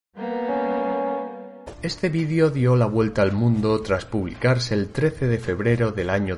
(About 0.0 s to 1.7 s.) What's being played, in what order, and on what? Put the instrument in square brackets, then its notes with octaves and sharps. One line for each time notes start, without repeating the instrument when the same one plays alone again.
[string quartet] G3 A#3 B3
[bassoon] C#4